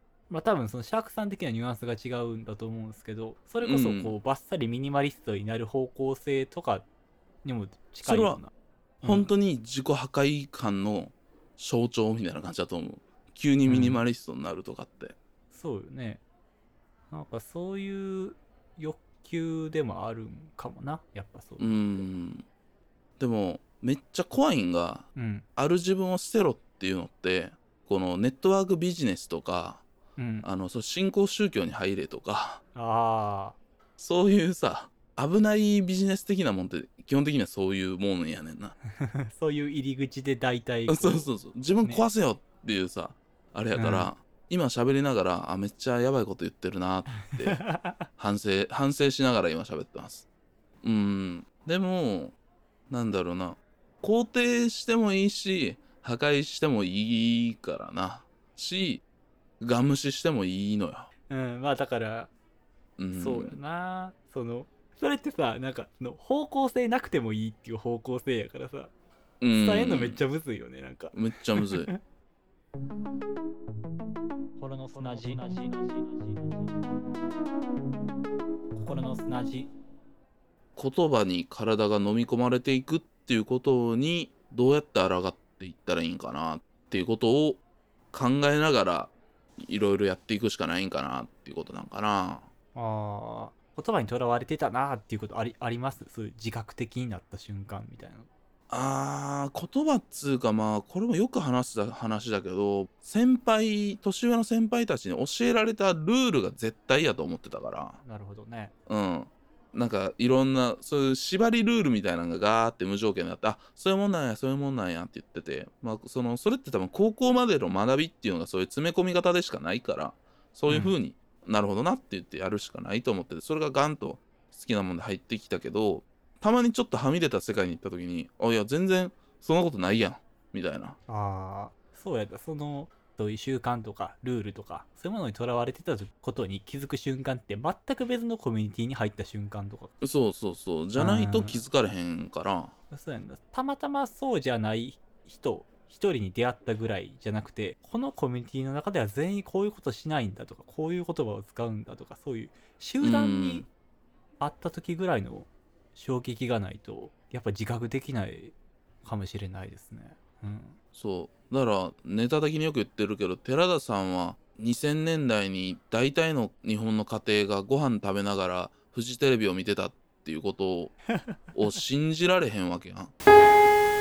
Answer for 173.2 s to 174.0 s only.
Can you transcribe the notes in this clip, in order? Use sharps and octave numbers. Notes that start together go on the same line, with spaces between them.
G#4